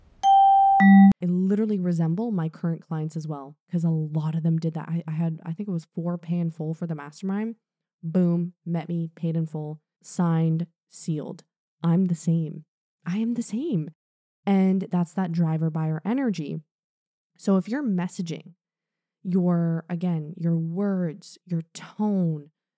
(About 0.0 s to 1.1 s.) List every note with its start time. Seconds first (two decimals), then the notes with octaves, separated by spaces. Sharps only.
0.23 G5
0.80 G3